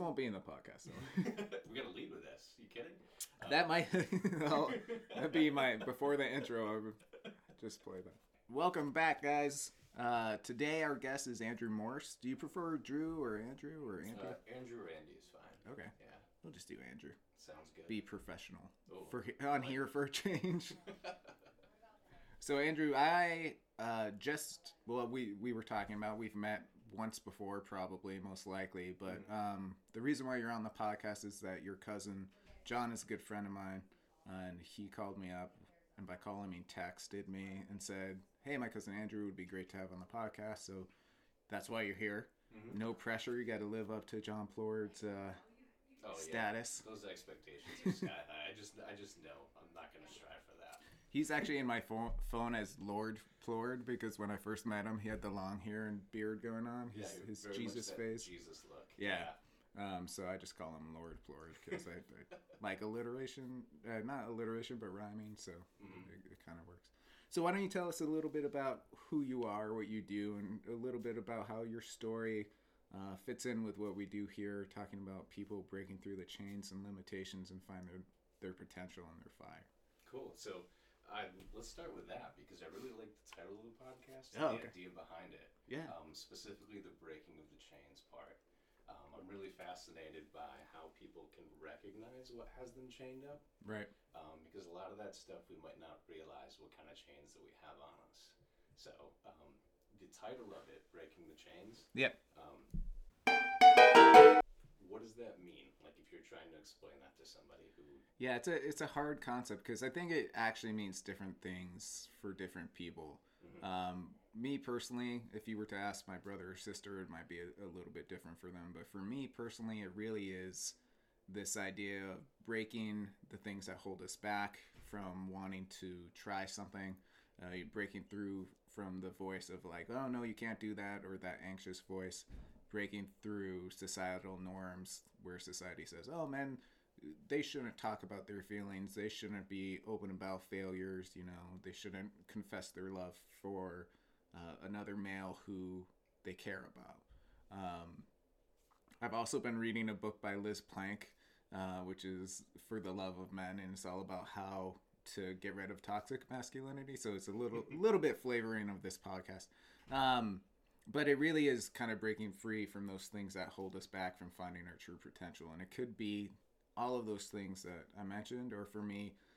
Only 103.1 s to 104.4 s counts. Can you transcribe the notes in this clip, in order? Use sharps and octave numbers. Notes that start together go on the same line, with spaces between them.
G5
F#5
B4 D#5 G5 G#5
E4 G4 A#4 A#5
D#4 A4 B4 F#5